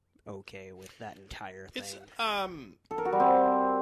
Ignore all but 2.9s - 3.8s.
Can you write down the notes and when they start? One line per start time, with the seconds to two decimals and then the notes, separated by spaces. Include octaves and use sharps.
2.91 A4
2.98 A#4
3.05 F#4
3.12 G3
3.20 C4